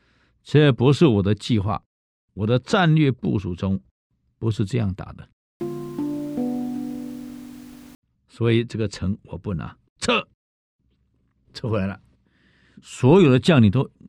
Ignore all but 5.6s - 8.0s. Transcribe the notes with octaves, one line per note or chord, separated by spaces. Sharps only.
D3 G#3 B3 F4
D4
B3
D4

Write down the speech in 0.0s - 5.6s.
：“这不是我的计划，我的战略部署中不是这样打的，